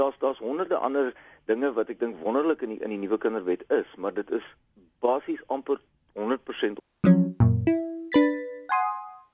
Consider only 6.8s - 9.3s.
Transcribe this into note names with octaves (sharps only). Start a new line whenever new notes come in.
F3 F#3 C#4
F#2 A#2
E4
D4 B4 A6 B6
F#5 G#5 C6 D#6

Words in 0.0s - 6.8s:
daar's daar's honderde ander dinge wat ek dink wonderlik in die in die nuwe kinderwet is, maar dit is basies amper 100%